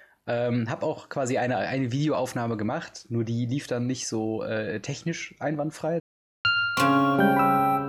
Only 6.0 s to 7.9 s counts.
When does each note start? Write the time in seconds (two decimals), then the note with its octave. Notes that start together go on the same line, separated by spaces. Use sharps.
6.45 F6
6.77 C#3 C4 C#6
7.19 G3 G#3 G5 G6
7.37 B5 E6